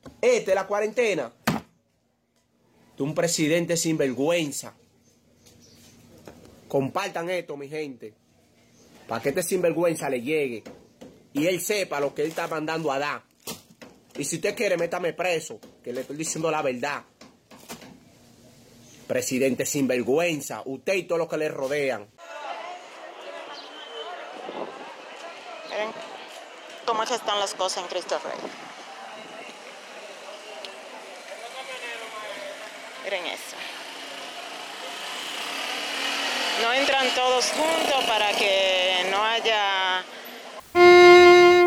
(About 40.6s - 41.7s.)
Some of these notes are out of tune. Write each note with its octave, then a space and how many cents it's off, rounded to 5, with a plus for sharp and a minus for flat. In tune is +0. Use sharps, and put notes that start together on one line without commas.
F4 +25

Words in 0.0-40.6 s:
Esta es la cuarentena de un presidente sin vergüenza. Compartan esto, mi gente, para que este sinvergüenza le llegue y él sepa lo que él está mandando a dar. Y si usted quiere, métame preso, que le estoy diciendo la verdad. Presidente sinvergüenza, usted y todos los que le rodean. Miren cómo están las cosas en Christopher. Miren eso. No entran todos juntos para que no haya